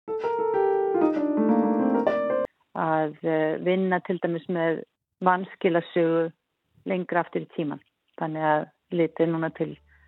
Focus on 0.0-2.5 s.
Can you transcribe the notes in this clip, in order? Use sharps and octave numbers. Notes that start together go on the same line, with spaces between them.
A4
A#4
A4
G4
F4
D#4
D4
A3
A#3
A#3
C4
A#4
D5
C5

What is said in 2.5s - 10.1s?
að vinna til dæmis með mannskilasögu lengra aftur í tíman. Þannig að litið núna til